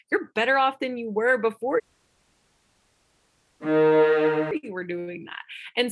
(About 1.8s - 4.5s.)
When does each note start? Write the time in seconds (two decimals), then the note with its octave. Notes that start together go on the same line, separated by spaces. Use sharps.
3.63 D#3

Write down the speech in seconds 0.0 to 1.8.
you're better off than you were before